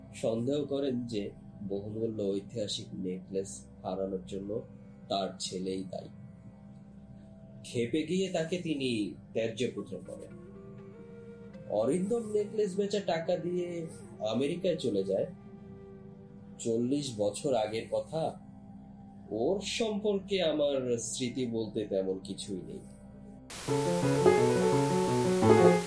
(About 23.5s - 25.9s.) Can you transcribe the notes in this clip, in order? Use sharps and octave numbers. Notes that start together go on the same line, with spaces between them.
C#3 A4
F3
C#3 B4
A4
F#3
G#4
B2 A4
B4
F#3
A4
C#3
F#3
B2
F#3
A2 A4
G#4
F3 F#4
G#4